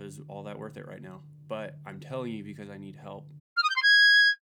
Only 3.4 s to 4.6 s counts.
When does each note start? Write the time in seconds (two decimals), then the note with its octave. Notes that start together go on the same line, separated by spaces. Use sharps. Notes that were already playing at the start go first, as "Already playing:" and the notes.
3.57 F6
3.63 D#6
3.69 G6
3.76 C6
3.82 G#6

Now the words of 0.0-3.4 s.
is all that worth it right now. But I'm telling you because I need help